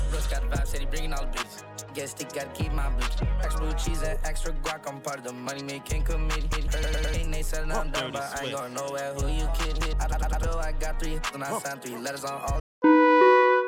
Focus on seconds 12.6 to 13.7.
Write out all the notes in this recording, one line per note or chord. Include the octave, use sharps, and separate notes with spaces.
D#4 B4
F#4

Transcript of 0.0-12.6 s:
Russ got the vibe, said he bringing all the bitches. Guess stick, gotta keep my bitch. Extra blue cheese and extra guac, I'm part of the money making committee. Heard they said I'm done, but I ain't going nowhere. Who you kidding? I, I, I, I know I got three, and I signed three letters on all